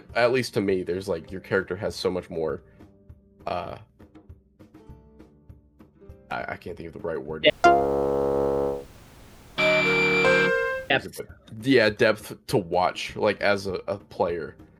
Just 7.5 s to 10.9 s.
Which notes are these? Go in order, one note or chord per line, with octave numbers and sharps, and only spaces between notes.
C#2 F4 F5
D3 F#3 D#5 D7
A#4
C5